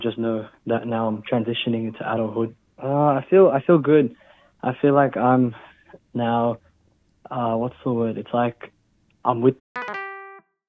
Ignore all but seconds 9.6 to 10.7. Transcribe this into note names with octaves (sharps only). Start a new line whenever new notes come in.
B3
B4
G#3
G4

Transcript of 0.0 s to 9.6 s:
just know that now I'm transitioning into adulthood. Uh, I feel I feel good. I feel like I'm now. Uh, what's the word? It's like I'm with